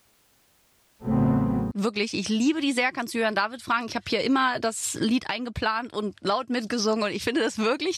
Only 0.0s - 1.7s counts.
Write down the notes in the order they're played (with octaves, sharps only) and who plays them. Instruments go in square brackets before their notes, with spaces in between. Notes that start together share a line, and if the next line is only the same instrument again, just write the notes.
[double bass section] A1 C#3 F#3 A3 B3 C4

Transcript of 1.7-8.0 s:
Wirklich, ich liebe die sehr. Kannst du Jörn David fragen. Ich habe hier immer das Lied eingeplant und laut mitgesungen und ich finde das wirklich